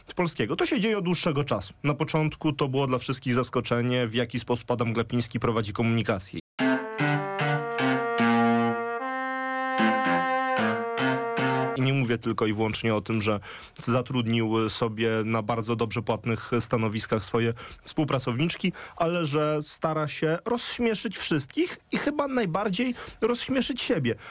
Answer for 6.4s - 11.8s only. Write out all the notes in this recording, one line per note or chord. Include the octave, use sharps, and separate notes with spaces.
C3 A3
D3 G3
D3 A#3
C3
A#2
C4
A2
F2
A2 A#3
C3
C3